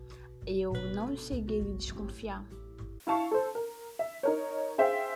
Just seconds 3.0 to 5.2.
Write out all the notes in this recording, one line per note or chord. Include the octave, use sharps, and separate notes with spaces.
E4 F5 A5 C#6
A4 C5
A#4
E5
D#4 A#4 C#5
G#4 C5 E5 F5 G5